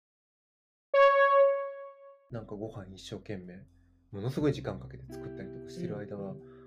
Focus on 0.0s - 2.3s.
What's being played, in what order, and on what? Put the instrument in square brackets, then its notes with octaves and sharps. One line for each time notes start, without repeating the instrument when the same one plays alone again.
[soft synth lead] C#5